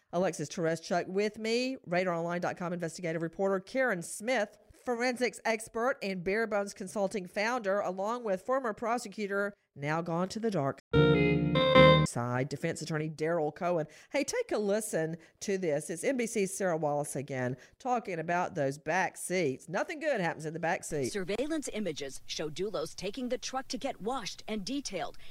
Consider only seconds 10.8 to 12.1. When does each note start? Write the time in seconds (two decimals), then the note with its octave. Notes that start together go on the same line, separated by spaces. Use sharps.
10.93 D#2 D3 F3 A#4
11.15 G#4
11.55 C5
11.75 D#2 D#3 G3 C5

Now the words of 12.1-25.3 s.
side, defense attorney Daryl Cohen. Hey, take a listen to this. It's NBC's Sarah Wallace again talking about those back seats. Nothing good happens in the back seat. Surveillance images show Dulos taking the truck to get washed and detailed.